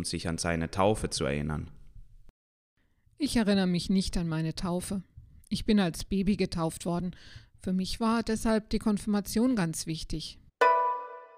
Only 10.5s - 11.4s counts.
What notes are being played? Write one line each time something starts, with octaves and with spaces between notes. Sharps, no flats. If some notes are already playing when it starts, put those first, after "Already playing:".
B4 D5 E5 B5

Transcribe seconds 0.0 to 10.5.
sich an seine Taufe zu erinnern. Ich erinnere mich nicht an meine Taufe. Ich bin als Baby getauft worden. Für mich war deshalb die Konfirmation ganz wichtig,